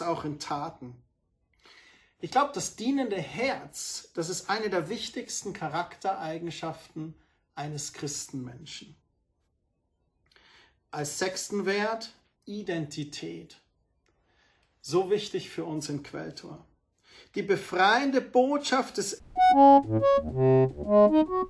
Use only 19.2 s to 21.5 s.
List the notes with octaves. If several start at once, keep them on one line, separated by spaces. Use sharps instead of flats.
F#5
C#4
A2
C#5
D#2
C3
D2
G#3
D#4
F#4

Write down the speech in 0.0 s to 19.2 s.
auch in Taten. Ich glaube, das dienende Herz, das ist eine der wichtigsten Charaktereigenschaften eines Christenmenschen. Als sechsten Wert Identität. So wichtig für uns in Quelltor. Die befreiende Botschaft des